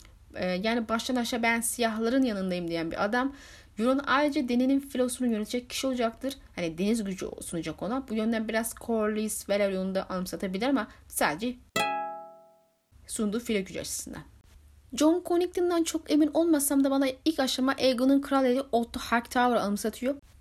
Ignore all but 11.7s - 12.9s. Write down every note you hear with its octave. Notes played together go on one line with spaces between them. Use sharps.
E5 G#5